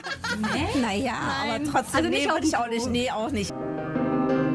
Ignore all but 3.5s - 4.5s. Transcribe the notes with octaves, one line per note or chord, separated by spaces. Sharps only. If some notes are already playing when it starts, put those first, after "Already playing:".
Already playing: C3 D#4
D#3
D#3
C3 C4
C3
D#3 C4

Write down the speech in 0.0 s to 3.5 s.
Naja, aber trotzdem, Also nicht nee, würde ich auch nicht. Nee, auch nicht.